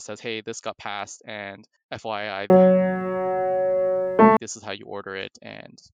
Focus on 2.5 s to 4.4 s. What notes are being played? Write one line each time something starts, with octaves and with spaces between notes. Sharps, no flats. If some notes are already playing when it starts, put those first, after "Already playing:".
Already playing: F#3
A3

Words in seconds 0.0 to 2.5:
says, "Hey, this got passed," and FYI,